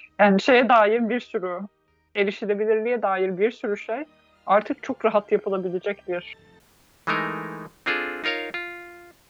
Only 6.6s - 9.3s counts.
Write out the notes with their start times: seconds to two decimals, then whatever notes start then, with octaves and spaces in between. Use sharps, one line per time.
7.07 E3 G#3 A3 D#4 A#4
7.86 C4 D4 F4 G#4 A4
8.24 D#4 F4 A#4 C#5 F5
8.54 F4